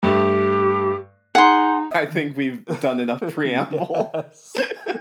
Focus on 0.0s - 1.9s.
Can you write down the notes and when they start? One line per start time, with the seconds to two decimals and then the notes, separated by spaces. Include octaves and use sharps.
0.03 G2 A3 G4
1.35 D#4 G#4 F#5 C6